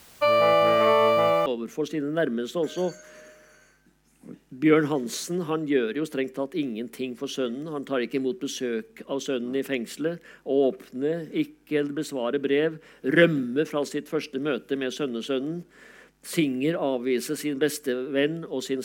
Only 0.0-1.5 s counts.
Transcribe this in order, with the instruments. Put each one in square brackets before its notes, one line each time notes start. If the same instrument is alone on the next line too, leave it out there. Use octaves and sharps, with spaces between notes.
[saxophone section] A2 D5
E3
A2
A3
A2
E3